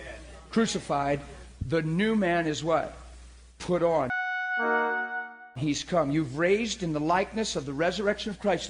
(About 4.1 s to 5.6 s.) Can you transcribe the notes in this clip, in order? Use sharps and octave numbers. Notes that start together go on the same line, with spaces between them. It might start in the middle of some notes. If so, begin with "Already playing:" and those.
Already playing: F#5
A#3 D#4 F#4